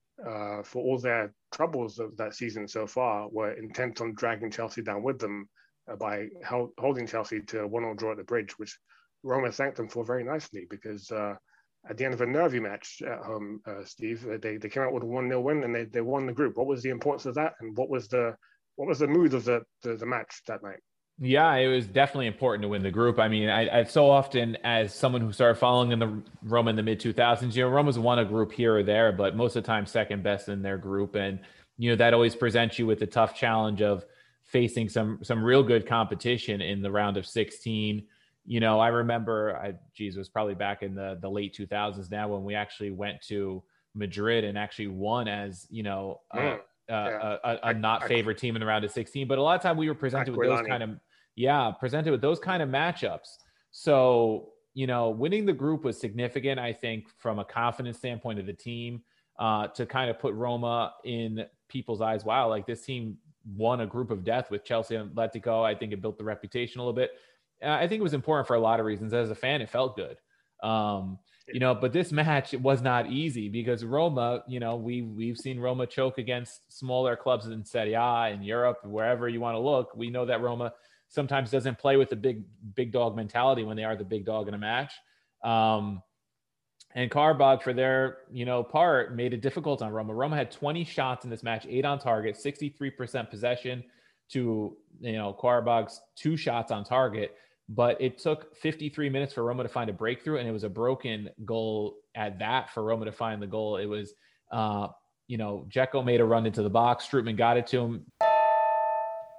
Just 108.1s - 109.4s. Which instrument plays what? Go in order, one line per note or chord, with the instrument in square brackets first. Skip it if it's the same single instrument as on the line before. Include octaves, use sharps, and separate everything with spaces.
[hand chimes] D#5 A5 [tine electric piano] E5